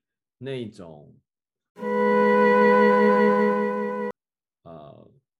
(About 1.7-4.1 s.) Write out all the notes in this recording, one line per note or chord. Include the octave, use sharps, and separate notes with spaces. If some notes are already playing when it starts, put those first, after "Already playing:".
G#3 B4